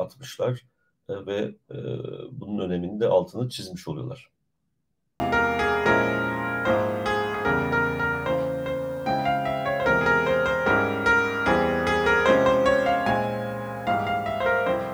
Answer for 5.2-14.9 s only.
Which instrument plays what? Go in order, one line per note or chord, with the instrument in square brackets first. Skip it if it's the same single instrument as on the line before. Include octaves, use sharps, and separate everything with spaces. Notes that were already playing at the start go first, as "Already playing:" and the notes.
Already playing: [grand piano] E2 C3 E3 G#3 F5
A#4
G#4
A#2 F3 G#3 C#4 E4 A#4
G#2 F3 A#3 E4 C5
G#4
G#4
E2 C#3 G3 A#4
A#4
A#4
C#3 E3 A#3 C#4 C5
C5
C#3 F3 G#3 C4 E4 G5
F5
E5
C#5
C5
E2 C3 E3 G#3 C4 A#4
G#4
A#4
C5
C5
G#2 G3 C#4 E4 A#4
A#4
E2 E3 G3 C4 G#4
G#4
A#4
C3 F3 G#3 C#4 E4 C5
C5
C#5
F5
A#2 G#3 C4 E4 G#5
G#2 E3 G3 A#3 F5
F5
E5
C5
A#4
F2 C3 G3 C4 E4 C5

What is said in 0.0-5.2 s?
atmışlar ve bunun önemini de altını çizmiş oluyorlar.